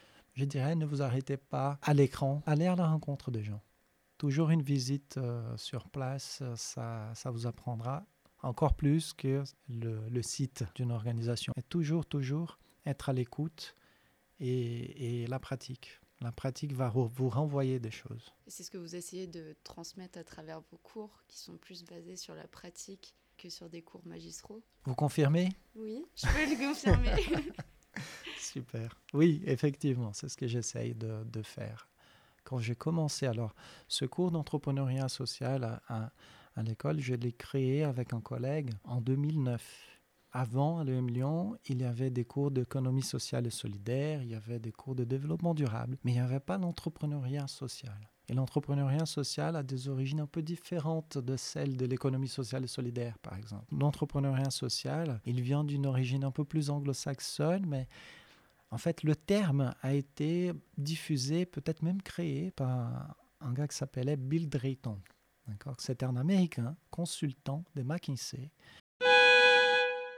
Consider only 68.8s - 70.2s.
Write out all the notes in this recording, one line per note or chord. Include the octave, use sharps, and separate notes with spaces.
B4 G#5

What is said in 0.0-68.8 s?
Je dirais, ne vous arrêtez pas à l'écran, allez à la rencontre des gens. Toujours une visite euh, sur place, ça, ça vous apprendra encore plus que le, le site d'une organisation. Et toujours, toujours être à l'écoute et, et la pratique. La pratique va vous renvoyer des choses. C'est ce que vous essayez de transmettre à travers vos cours qui sont plus basés sur la pratique que sur des cours magistraux? Vous confirmez? Oui, je peux le confirmer. Super. Oui, effectivement, c'est ce que j'essaye de, faire. Quand j'ai commencé, alors, ce cours d'entrepreneuriat social à, à l'école, je l'ai créé avec un collègue en 2009. Avant, à l'EM Lyon, il y avait des cours d'économie sociale et solidaire, il y avait des cours de développement durable, mais il n'y avait pas l'entrepreneuriat social. Et l'entrepreneuriat social a des origines un peu différentes de celles de l'économie sociale et solidaire, par exemple. L'entrepreneuriat social, il vient d'une origine un peu plus anglo-saxonne, mais en fait, le terme a été diffusé, peut-être même créé par un gars qui s'appelait Bill Drayton. C'était un Américain, consultant de McKinsey,